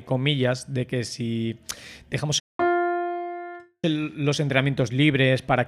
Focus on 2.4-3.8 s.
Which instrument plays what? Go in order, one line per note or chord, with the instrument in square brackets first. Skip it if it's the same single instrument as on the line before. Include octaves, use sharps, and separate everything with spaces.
[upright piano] F4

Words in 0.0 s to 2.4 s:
comillas, de que si dejamos